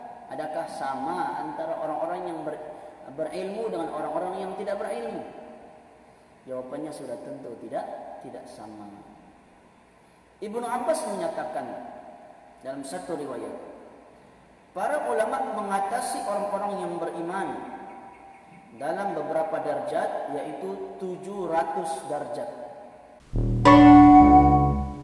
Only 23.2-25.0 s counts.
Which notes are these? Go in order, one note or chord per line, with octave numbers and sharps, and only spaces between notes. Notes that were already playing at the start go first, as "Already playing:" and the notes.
D#1
D4 F#5 B5 C#6
C#2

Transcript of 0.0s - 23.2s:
Adakah sama antara orang-orang yang ber, berilmu dengan orang-orang yang tidak berilmu? Jawapannya sudah tentu tidak tidak sama. Ibnu Abbas menyatakan dalam satu riwayat para ulama mengatasi orang-orang yang beriman dalam beberapa darjat yaitu 700 darjat